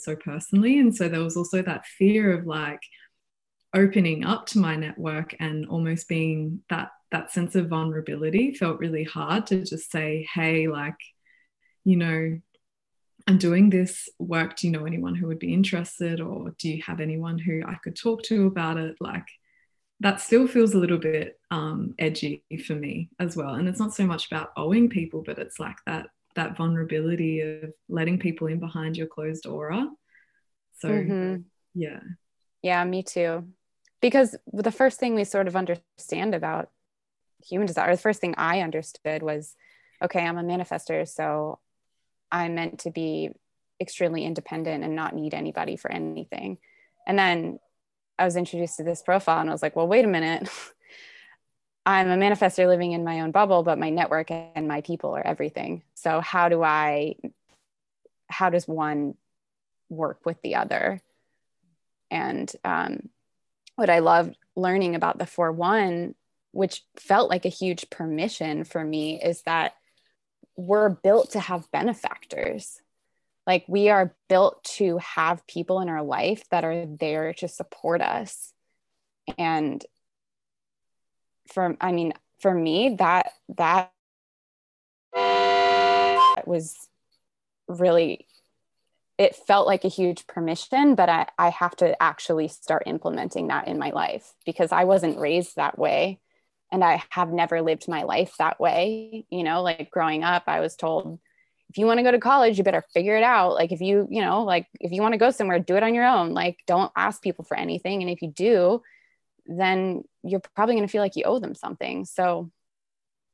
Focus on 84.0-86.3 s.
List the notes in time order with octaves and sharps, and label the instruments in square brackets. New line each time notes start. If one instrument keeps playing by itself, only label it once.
[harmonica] G4 B4 F5
[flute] C6